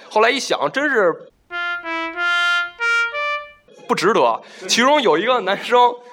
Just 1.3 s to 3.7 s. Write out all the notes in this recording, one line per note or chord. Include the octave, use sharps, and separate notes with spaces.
F4
E4
F4
A#4
D5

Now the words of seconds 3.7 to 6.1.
不值得。其中有一个男生